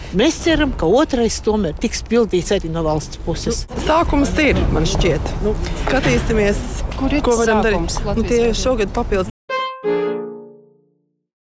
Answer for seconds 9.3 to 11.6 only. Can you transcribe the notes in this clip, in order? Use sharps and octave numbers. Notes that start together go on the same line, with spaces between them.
C5
D3 F3 A#3 D4 G#4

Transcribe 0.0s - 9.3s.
Mēs ceram, ka otrais tomēr tiks pildīts arī no valsts puses. Nu, sākums ir, man šķiet. Nu, skatīsimies, Kur ir ko varam sākums, darīt. Nu, tie šogad papildus